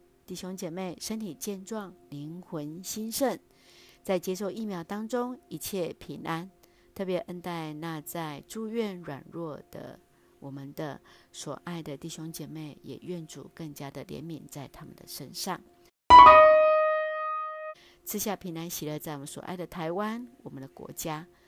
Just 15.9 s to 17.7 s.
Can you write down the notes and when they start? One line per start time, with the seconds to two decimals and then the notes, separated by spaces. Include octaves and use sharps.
16.10 B5
16.19 C#6
16.26 D#5 D#6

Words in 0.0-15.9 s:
弟兄姐妹身体健壮、灵魂兴盛。在接受疫苗当中，一切平安。特别恩待那在住院软弱的我们的所爱的弟兄姐妹，也愿主更加的怜悯在他们的身上，